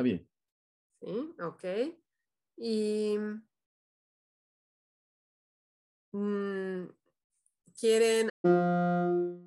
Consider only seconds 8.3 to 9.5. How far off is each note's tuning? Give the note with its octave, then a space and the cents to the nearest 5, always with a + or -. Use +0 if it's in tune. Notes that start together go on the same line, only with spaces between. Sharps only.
F3 +10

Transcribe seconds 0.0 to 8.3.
bien. Sí, ok. Y mm, quieren